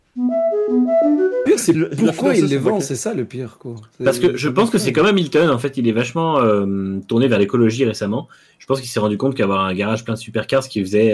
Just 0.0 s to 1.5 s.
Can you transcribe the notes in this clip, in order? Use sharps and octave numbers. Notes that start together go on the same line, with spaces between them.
B3
E5
G#4
B3
E5
D4
F#4
B4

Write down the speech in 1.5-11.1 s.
Le pire, c'est pourquoi il, les vend, c'est ça le pire. Quoi. Parce que je pense que c'est comme Hamilton, en fait, il est vachement euh, tourné vers l'écologie récemment. Je pense qu'il s'est rendu compte qu'avoir un garage plein de supercars, ce qui faisait.